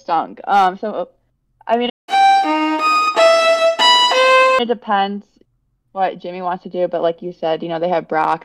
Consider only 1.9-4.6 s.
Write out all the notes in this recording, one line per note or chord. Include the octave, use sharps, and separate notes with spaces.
G5
D#4
D#6
E5
B5
C5